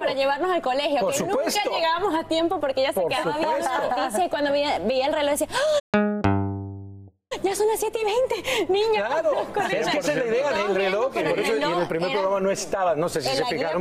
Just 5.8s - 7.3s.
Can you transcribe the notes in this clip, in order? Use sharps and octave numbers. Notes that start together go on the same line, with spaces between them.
G#3
G2